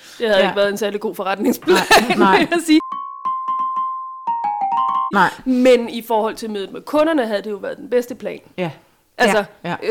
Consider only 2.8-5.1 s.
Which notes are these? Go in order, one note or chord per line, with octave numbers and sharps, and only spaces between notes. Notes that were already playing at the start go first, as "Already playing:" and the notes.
Already playing: C6
C#6
C6
C6
C6
C6
A#5
G#5
G5
A#5
C6
C#6
C6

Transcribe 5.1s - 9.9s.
Nej. Men i forhold til mødet med kunderne, havde det jo været den bedste plan. Ja. Altså, ja. Ja.